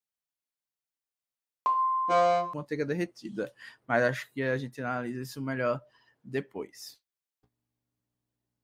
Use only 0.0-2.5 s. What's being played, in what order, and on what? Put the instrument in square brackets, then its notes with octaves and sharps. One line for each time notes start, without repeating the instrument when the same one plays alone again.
[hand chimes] C6
[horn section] F3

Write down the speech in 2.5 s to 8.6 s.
manteiga derretida. Mas acho que a gente analisa isso melhor depois.